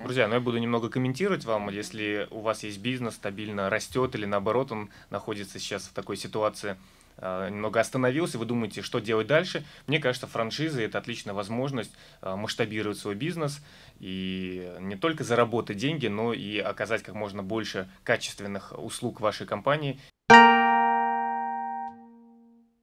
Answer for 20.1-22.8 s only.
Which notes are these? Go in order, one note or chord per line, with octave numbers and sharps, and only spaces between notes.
A#3 G5 A#5